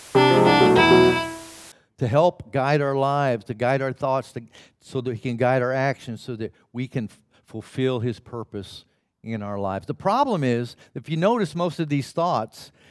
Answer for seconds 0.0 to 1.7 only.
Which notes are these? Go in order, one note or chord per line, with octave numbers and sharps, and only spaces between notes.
C3 D4
F3 G#3
C2 D4
B2 F#3 A3
E2 E4
B2 F#3